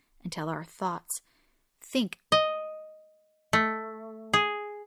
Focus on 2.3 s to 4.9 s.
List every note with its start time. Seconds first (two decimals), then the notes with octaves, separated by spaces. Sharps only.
2.32 D#5
3.53 A3
4.33 G#4